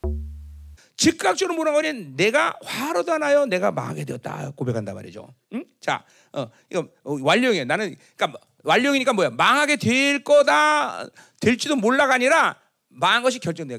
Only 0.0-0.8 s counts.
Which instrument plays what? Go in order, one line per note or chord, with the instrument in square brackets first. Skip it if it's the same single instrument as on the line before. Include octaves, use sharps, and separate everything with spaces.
[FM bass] D2